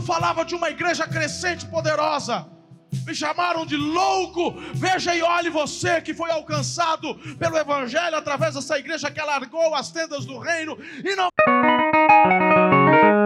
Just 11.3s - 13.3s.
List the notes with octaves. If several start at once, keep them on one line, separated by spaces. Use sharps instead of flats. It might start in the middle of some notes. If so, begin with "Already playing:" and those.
D#5
B3 C#5
D#4
B5
D#4
D#4
D#4 G#5
F#3
F#5
D#4
D#5
F#3
C#3 C#5
D#4
A#4
G#3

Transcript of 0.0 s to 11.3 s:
falava de uma igreja crescente e poderosa, me chamaram de louco. Veja e olhe você que foi alcançado pelo Evangelho através dessa igreja que alargou as tendas do reino e não